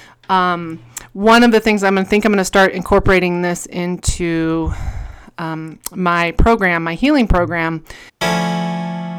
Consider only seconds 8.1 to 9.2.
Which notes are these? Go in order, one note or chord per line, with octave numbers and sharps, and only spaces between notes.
D3 F3 A3 C#4 E4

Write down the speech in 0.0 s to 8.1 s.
Um, one of the things I'm going to think I'm going to start incorporating this into um, my program, my healing program,